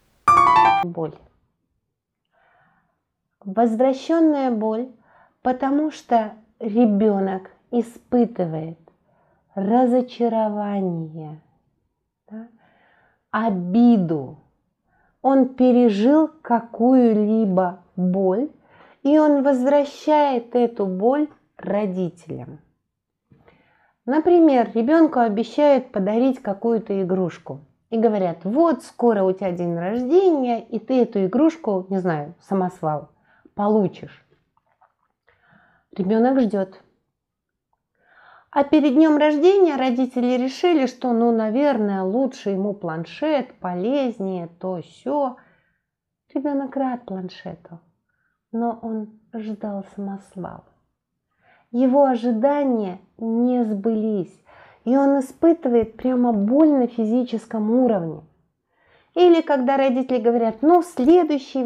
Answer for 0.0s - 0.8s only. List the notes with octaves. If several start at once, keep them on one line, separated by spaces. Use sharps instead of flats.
D6
C#6
B5
A5
G5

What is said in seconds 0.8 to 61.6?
боль. Возвращенная боль, потому что ребенок испытывает разочарование, да, обиду. Он пережил какую-либо боль, и он возвращает эту боль родителям. Например, ребенку обещают подарить какую-то игрушку. И говорят, вот скоро у тебя день рождения, и ты эту игрушку, не знаю, самосвал, получишь. Ребенок ждет. А перед днем рождения родители решили, что, ну, наверное, лучше ему планшет, полезнее, то все. Ребенок рад планшету, но он ждал самосвал его ожидания не сбылись, и он испытывает прямо боль на физическом уровне. Или когда родители говорят, ну, в следующие